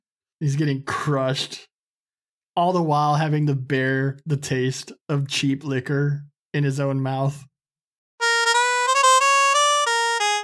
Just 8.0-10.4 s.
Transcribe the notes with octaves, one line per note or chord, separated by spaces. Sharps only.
A#4
A#4
B4
C5
C#5
C5
C#5
D5
A#4
G#4